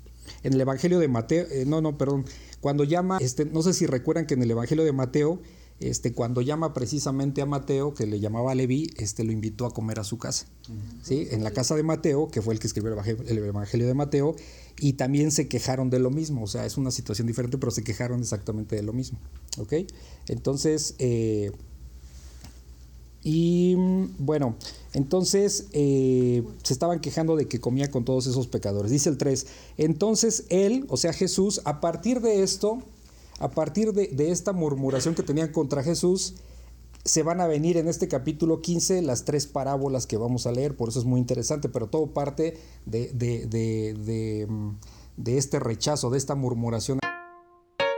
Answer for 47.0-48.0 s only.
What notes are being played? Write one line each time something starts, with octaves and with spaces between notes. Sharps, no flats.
F4
A#4 C#5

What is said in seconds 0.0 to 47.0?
el Evangelio de Mateo, eh, no, no, perdón, cuando llama, este, no sé si recuerdan que en el Evangelio de Mateo, este, cuando llama precisamente a Mateo, que le llamaba a Leví, este, lo invitó a comer a su casa. ¿sí? En la casa de Mateo, que fue el que escribió el evangelio, de Mateo, y también se quejaron de lo mismo. O sea, es una situación diferente, pero se quejaron exactamente de lo mismo. ¿Ok? Entonces, eh, y bueno, entonces eh, se estaban quejando de que comía con todos esos pecadores. Dice el 3, entonces él, o sea Jesús, a partir de esto, a partir de, esta murmuración que tenían contra Jesús, se van a venir en este capítulo 15 las tres parábolas que vamos a leer, por eso es muy interesante, pero todo parte de, de, este rechazo, de esta murmuración